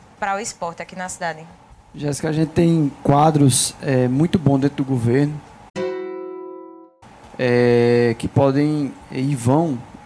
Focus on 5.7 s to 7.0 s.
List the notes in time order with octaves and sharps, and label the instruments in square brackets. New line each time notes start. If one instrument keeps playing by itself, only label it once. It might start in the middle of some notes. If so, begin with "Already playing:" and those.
[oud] E4 F#4 C5